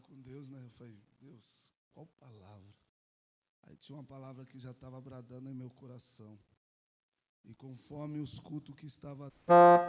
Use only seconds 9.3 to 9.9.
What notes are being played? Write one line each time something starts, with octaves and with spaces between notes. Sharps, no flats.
F3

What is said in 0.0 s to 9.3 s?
com Deus, né? Eu falei, Deus, qual palavra? Aí tinha uma palavra que já estava bradando em meu coração. E conforme os cultos que estava